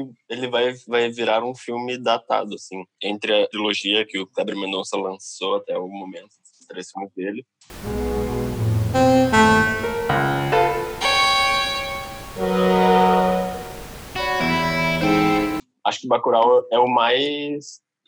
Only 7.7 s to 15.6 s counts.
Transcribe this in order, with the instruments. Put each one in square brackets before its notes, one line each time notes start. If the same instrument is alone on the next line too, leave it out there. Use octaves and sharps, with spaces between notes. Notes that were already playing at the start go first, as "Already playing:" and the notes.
[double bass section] B1 B2 G#3
F2 A2
[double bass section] B2 [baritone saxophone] C4
[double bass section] G1 D#2 A2 [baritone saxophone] A3
[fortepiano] A#4
C#2
F4 A4 B4 A5
[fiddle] C#5 G5
[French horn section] F#3 [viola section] A#4 B4 D#5
[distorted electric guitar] F#4 [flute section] C#5 D5 B5
[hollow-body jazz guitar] E2 [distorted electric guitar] E4
[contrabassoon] G#2 [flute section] E4 A4 E6 [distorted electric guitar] C5 G5